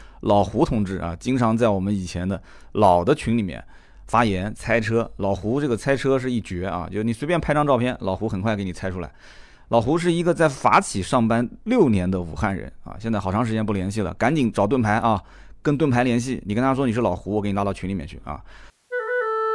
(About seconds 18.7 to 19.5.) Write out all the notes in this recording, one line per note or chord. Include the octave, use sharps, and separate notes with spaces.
B4
A4
B4
A4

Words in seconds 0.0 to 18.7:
老胡同志啊，经常在我们以前的老的群里面发言猜车。老胡这个猜车是一绝啊，就你随便拍张照片，老胡很快给你猜出来。老胡是一个在法企上班六年的武汉人啊，现在好长时间不联系了，赶紧找盾牌啊，跟盾牌联系。你跟他说你是老胡，我给你拉到群里面去啊。